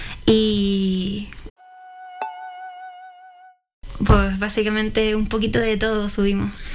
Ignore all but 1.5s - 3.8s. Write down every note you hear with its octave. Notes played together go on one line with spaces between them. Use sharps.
F#5
A5